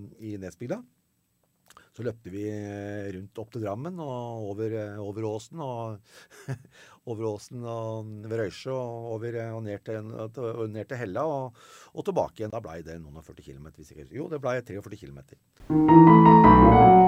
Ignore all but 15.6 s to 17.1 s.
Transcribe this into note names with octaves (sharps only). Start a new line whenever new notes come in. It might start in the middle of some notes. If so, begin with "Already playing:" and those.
D#3
E3 A#5
A3 B5
A3 A#5
B1 B5
A#2
F#5
F#3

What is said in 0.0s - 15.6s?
I Nesbygda. Så løpte vi rundt opp til Drammen og over, over åsen og over åsen og ved Røysjø og, over, og ned, til, ned til Hella og, og, tilbake igjen. Da blei det noen og 40 km. Jo, det blei 43 km.